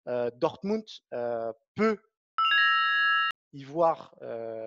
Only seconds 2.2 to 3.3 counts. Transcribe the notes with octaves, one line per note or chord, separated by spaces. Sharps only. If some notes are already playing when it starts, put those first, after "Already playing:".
E6
F7
G#6
A#6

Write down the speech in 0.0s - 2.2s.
Dortmund peut